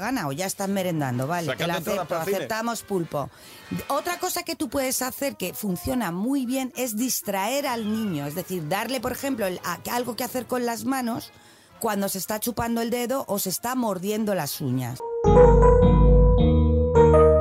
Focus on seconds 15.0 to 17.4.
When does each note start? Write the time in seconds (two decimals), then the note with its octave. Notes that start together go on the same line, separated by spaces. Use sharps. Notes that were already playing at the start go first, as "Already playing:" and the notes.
Already playing: A#4
15.24 G#1 F#2 D3 F3 A#3 G#4
15.36 B4
15.44 A#4
15.62 B4
15.81 G#1 F#2 D3 F3 A#3
16.38 D#2 D#3 A#3
16.94 D#2 D#3 A#3 A#4
17.14 D#5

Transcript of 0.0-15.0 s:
gana, o ya estás merendando, vale, te lo acepto, aceptamos pulpo. Otra cosa que tú puedes hacer que funciona muy bien es distraer al niño, es decir, darle, por ejemplo, el- a- algo que hacer con las manos cuando se está chupando el dedo o se está mordiendo las uñas.